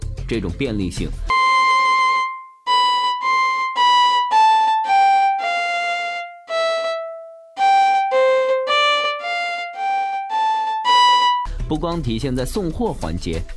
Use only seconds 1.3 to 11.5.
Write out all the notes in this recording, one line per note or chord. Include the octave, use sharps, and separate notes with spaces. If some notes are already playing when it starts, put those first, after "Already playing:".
Already playing: C6
B5
C6
B5
A5
G5
F5
E5
G5
C5
D5
F5
G5
A5
B5